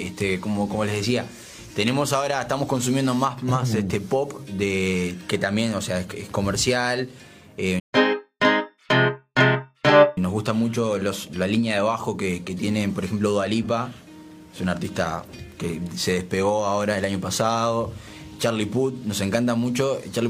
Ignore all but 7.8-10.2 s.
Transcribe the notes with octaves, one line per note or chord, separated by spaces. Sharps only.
G#3 C4 D#4 G#4
G#3 C4 D#4 G#4
C3 F3 G#3
C3 F3 G#3
D3 G#3 D4 G4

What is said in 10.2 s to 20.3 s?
nos gusta mucho los, la línea de bajo que, que tiene, por ejemplo, Dualipa. Es un artista que se despegó ahora el año pasado. Charlie Puth, nos encanta mucho. Charlie